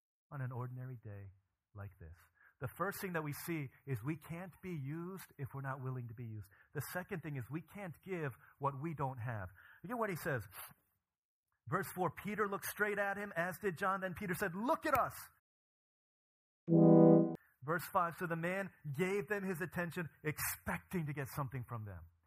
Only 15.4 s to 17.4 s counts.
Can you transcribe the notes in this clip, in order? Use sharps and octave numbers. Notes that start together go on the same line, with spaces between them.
E3 G3 G#3 B3